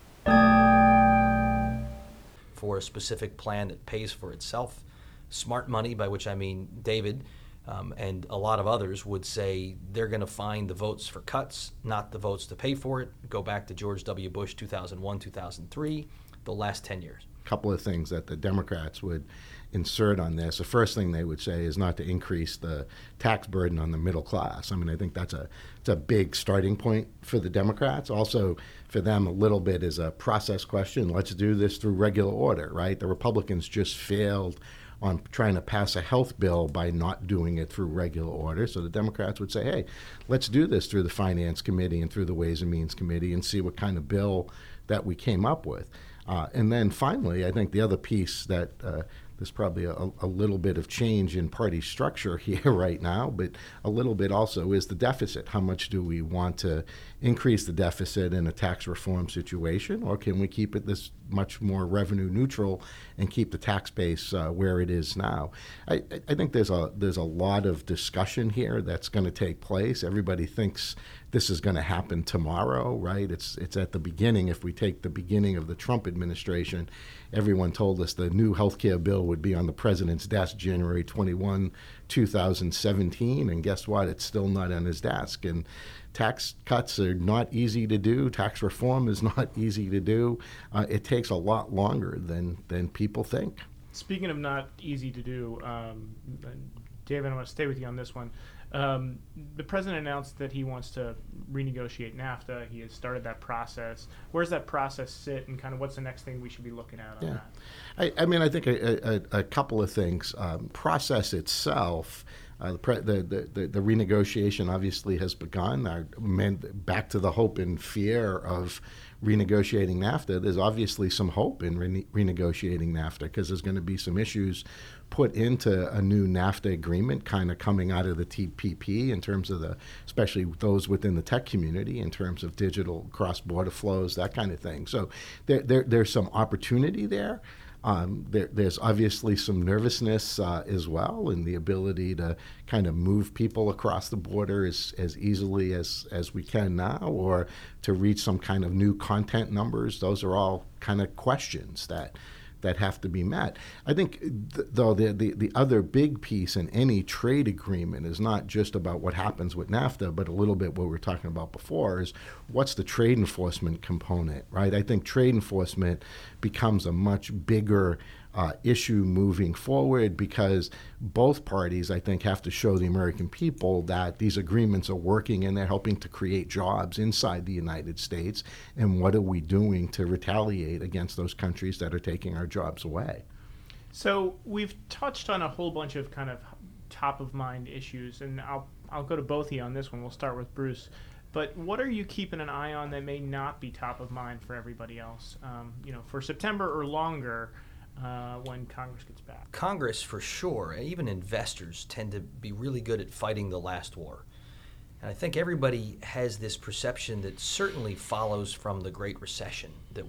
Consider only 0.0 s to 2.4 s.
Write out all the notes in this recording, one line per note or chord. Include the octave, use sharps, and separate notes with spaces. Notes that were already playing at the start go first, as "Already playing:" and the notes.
B1 A3 D5 G5 D#6 G#6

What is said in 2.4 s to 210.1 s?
for a specific plan that pays for itself. Smart money, by which I mean David um, and a lot of others, would say they're going to find the votes for cuts, not the votes to pay for it. Go back to George W. Bush 2001, 2003, the last 10 years. Couple of things that the Democrats would insert on this, the first thing they would say is not to increase the tax burden on the middle class. I mean, I think that's a it's a big starting point for the Democrats. Also, for them, a little bit is a process question. Let's do this through regular order, right? The Republicans just failed on trying to pass a health bill by not doing it through regular order. So the Democrats would say, hey, let's do this through the Finance Committee and through the Ways and Means Committee and see what kind of bill that we came up with. Uh, and then finally, I think the other piece that uh, there's probably a, a, little bit of change in party structure here right now, but a little bit also is the deficit. How much do we want to increase the deficit in a tax reform situation, or can we keep it this much more revenue neutral and keep the tax base uh, where it is now? I, I think there's a there's a lot of discussion here that's going to take place. Everybody thinks this is going to happen tomorrow, right? It's it's at the beginning. If we take the beginning of the Trump administration, everyone told us the new health care bill would be on the president's desk January 21, 2017, and guess what? It's still not on his desk. And tax cuts are not easy to do. Tax reform is not easy to do. Uh, it takes a lot longer than than people think. Speaking of not easy to do, um, David, I want to stay with you on this one. Um, the president announced that he wants to renegotiate NAFTA. He has started that process. Where's that process sit, and kind of what's the next thing we should be looking at on yeah. that? I, I mean, I think a, a, a couple of things. Um, process itself. Uh, the, the, the, the, renegotiation obviously has begun. Our, back to the hope and fear of renegotiating NAFTA, there's obviously some hope in rene- renegotiating NAFTA because there's going to be some issues put into a new NAFTA agreement, kind of coming out of the TPP in terms of the, especially those within the tech community, in terms of digital cross-border flows, that kind of thing. So there, there there's some opportunity there. Um, there, there's obviously some nervousness uh, as well in the ability to kind of move people across the border as, as easily as, as we can now or to reach some kind of new content numbers. Those are all kind of questions that that have to be met. I think, th- though, the, the, the other big piece in any trade agreement is not just about what happens with NAFTA, but a little bit what we were talking about before is what's the trade enforcement component, right? I think trade enforcement becomes a much bigger uh, issue moving forward because both parties, I think, have to show the American people that these agreements are working and they're helping to create jobs inside the United States. And what are we doing to retaliate against those countries that are taking our jobs away? So we've touched on a whole bunch of kind of top of mind issues, and I'll I'll go to both of you on this one. We'll start with Bruce. But what are you keeping an eye on that may not be top of mind for everybody else? Um, you know, for September or longer, uh, when Congress gets back. Congress, for sure, even investors tend to be really good at fighting the last war. And I think everybody has this perception that certainly follows from the Great Recession that